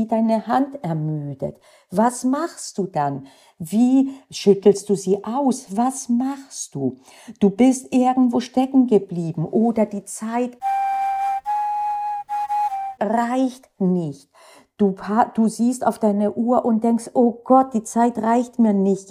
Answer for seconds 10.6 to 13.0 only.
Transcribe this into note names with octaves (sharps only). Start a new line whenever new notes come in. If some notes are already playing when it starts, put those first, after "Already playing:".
G5
G#5
G#5
G#5
G5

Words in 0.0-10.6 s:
wie deine Hand ermüdet. Was machst du dann? Wie schüttelst du sie aus? Was machst du? Du bist irgendwo stecken geblieben oder die Zeit